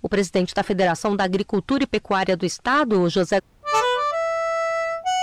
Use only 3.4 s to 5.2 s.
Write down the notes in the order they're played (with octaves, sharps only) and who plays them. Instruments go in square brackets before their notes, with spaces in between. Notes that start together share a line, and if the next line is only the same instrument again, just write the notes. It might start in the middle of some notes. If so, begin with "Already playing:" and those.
[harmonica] D5
A4
B4
D5
E5
F#5